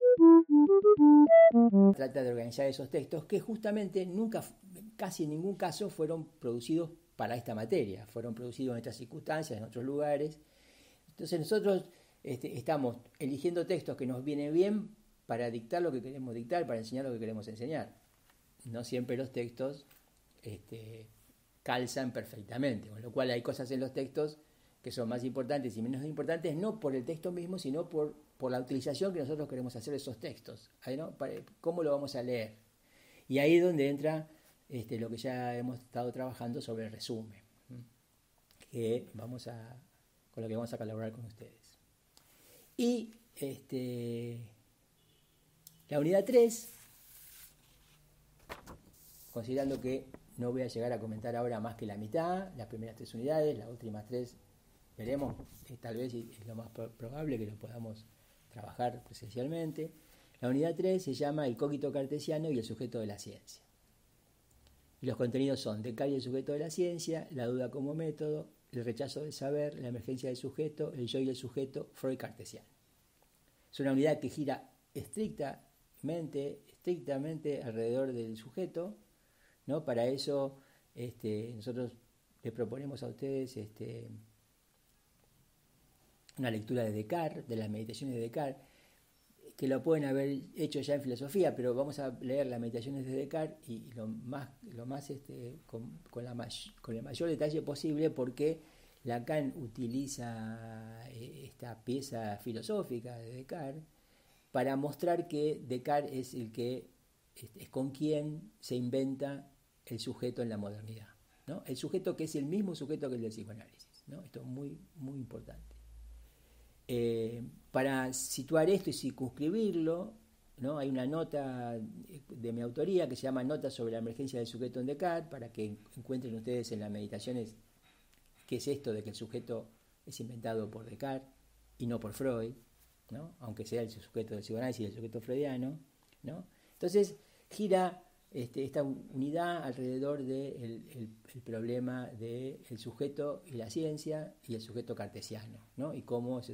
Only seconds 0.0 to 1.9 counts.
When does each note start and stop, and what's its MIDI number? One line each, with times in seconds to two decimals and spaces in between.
0.01 0.13 71
0.19 0.38 64
0.50 0.65 62
0.68 0.78 67
0.83 0.93 68
0.98 1.24 62
1.28 1.48 76
1.53 1.71 58
1.71 1.90 55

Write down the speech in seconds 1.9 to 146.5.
trata de organizar esos textos que justamente nunca, casi en ningún caso, fueron producidos para esta materia. Fueron producidos en estas circunstancias, en otros lugares. Entonces nosotros este, estamos eligiendo textos que nos vienen bien para dictar lo que queremos dictar, para enseñar lo que queremos enseñar. No siempre los textos este, calzan perfectamente, con lo cual hay cosas en los textos que son más importantes y menos importantes, no por el texto mismo, sino por, por la utilización que nosotros queremos hacer de esos textos. ¿Cómo lo vamos a leer? Y ahí es donde entra este, lo que ya hemos estado trabajando sobre el resumen, que vamos a, con lo que vamos a colaborar con ustedes. Y este, la unidad 3, considerando que no voy a llegar a comentar ahora más que la mitad, las primeras tres unidades, las últimas tres veremos, tal vez es lo más probable que lo podamos trabajar presencialmente. La unidad 3 se llama el cogito cartesiano y el sujeto de la ciencia. Y los contenidos son Descartes y el sujeto de la ciencia, la duda como método, el rechazo del saber, la emergencia del sujeto, el yo y el sujeto, Freud cartesiano. Es una unidad que gira estrictamente, estrictamente alrededor del sujeto, ¿no? Para eso este, nosotros les proponemos a ustedes este, una lectura de Descartes, de las meditaciones de Descartes, que lo pueden haber hecho ya en filosofía, pero vamos a leer las meditaciones de Descartes y, lo más, lo más este, con, la con el mayor detalle posible porque Lacan utiliza eh, esta pieza filosófica de Descartes para mostrar que Descartes es el que es con quien se inventa el sujeto en la modernidad, ¿no? El sujeto que es el mismo sujeto que el del psicoanálisis, ¿no? Esto es muy muy importante. Eh, para situar esto y circunscribirlo, ¿no? hay una nota de mi autoría que se llama Nota sobre la emergencia del sujeto en Descartes, para que encuentren ustedes en las meditaciones qué es esto de que el sujeto es inventado por Descartes y no por Freud, ¿no? aunque sea el sujeto del psicoanálisis y el sujeto freudiano. ¿no? Entonces gira este, esta unidad alrededor del de el, problema del sujeto y la ciencia y el sujeto cartesiano, ¿no? y cómo ese